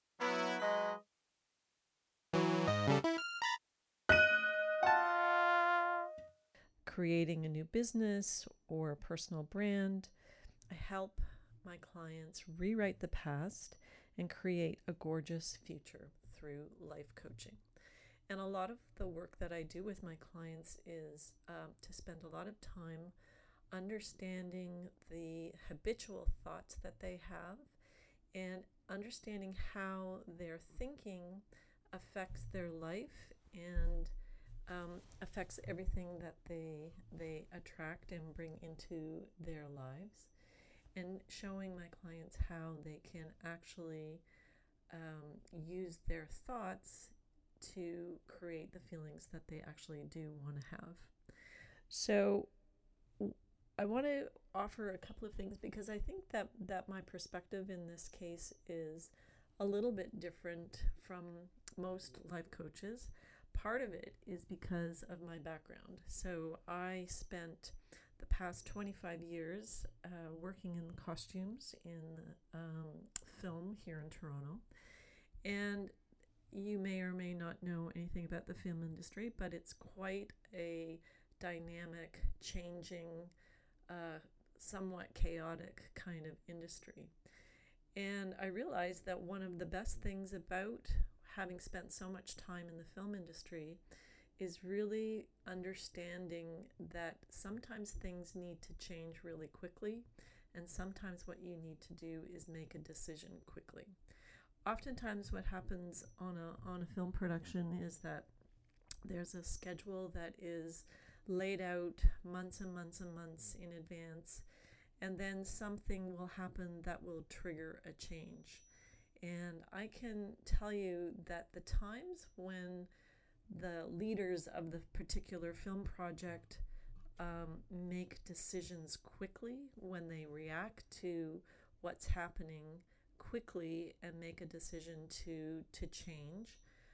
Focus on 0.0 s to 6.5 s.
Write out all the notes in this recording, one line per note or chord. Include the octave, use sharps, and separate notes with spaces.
F#3 B3 E4
F#3 G#3 B4 D#5
E3 F#3
G#2 D#5
C#3 G3 A4
E4
F6
A#5 B5 A6
D#5 F#6 D#7
F4 F#5 A5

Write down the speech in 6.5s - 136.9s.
creating a new business or a personal brand. I help my clients rewrite the past and create a gorgeous future through life coaching. And a lot of the work that I do with my clients is uh, to spend a lot of time understanding the habitual thoughts that they have and understanding how their thinking affects their life and um, affects everything that they they attract and bring into their lives, and showing my clients how they can actually um, use their thoughts to create the feelings that they actually do want to have. So I want to offer a couple of things because I think that that my perspective in this case is a little bit different from most life coaches part of it is because of my background. So I spent the past 25 years uh, working in costumes in um, film here in Toronto. And you may or may not know anything about the film industry, but it's quite a dynamic, changing, uh, somewhat chaotic kind of industry. And I realized that one of the best things about having spent so much time in the film industry, is really understanding that sometimes things need to change really quickly, and sometimes what you need to do is make a decision quickly. Oftentimes, what happens on a, on a film production is that there's a schedule that is laid out months and months and months in advance, and then something will happen that will trigger a change. And I can tell you that the times when the leaders of the particular film project um, make decisions quickly, when they react to what's happening quickly and make a decision to, to change,